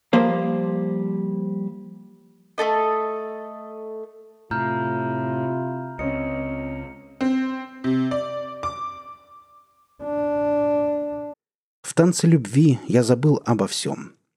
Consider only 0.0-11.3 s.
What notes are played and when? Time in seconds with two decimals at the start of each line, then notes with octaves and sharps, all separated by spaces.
0.13 F3 G3 A#3 C5 F5
2.58 A3 C4 A4 D#5
4.51 A2 C3 E4 F4 A#5 F6 G6
5.99 C#2 C4 C#4 D#5 C#7
7.21 C4
7.84 C3
8.11 D5
8.63 D6
10.03 D4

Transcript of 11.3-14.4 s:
В танце любви я забыл обо всем.